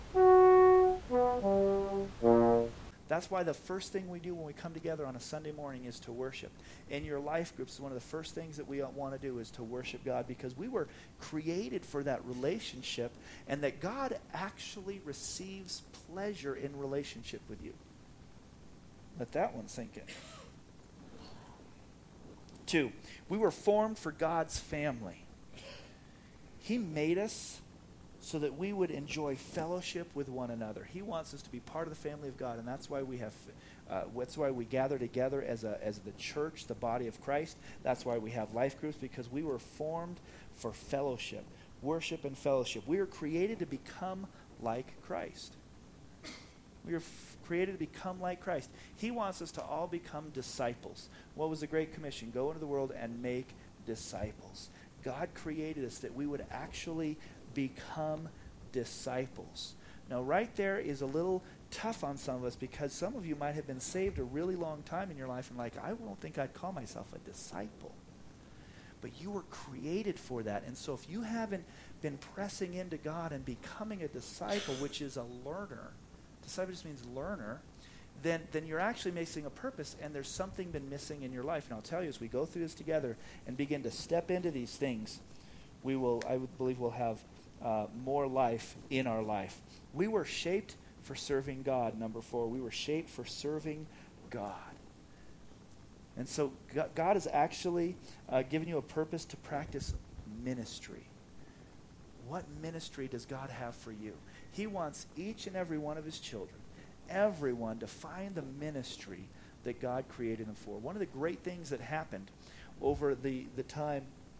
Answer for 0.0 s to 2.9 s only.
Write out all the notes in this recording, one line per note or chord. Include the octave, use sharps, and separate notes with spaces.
F#4
B3
G3
A#2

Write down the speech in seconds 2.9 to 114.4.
That's why the first thing we do when we come together on a Sunday morning is to worship. In your life groups, one of the first things that we want to do is to worship God because we were created for that relationship and that God actually receives pleasure in relationship with you. Let that one sink in. Two, we were formed for God's family. He made us so that we would enjoy fellowship with one another. He wants us to be part of the family of God, and that's why we have. Uh, that's why we gather together as a as the church, the body of Christ. That's why we have life groups because we were formed for fellowship, worship, and fellowship. We were created to become like Christ. We were f- created to become like Christ. He wants us to all become disciples. What was the Great Commission? Go into the world and make disciples. God created us that we would actually become disciples. Now, right there is a little tough on some of us because some of you might have been saved a really long time in your life and, like, I don't think I'd call myself a disciple. But you were created for that. And so, if you haven't been pressing into God and becoming a disciple, which is a learner, disciple just means learner, then, then you're actually missing a purpose and there's something been missing in your life. And I'll tell you, as we go through this together and begin to step into these things, we will, I believe, we'll have uh, more life in our life. We were shaped for serving God, number four. We were shaped for serving God. And so God has actually uh, given you a purpose to practice ministry. What ministry does God have for you? He wants each and every one of his children, everyone, to find the ministry that God created them for. One of the great things that happened over the, the time